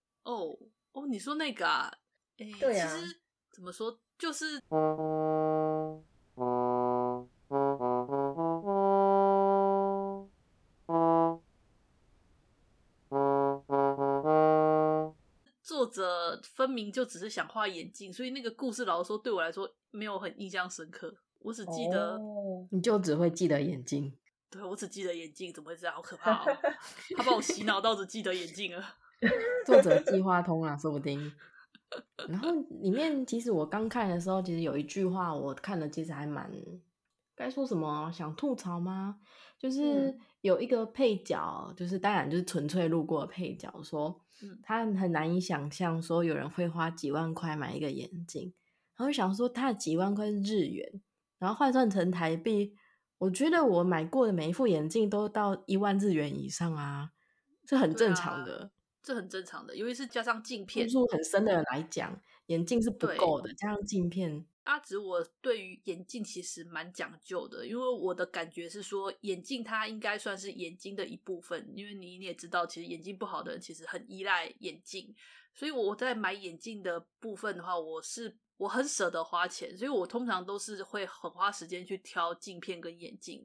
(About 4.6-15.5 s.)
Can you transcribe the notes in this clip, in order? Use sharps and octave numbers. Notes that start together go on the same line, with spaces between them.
D#3
D#3
B2
C#3
B2
C#3
E3
G3
E3
C#3
C#3
C#3
D#3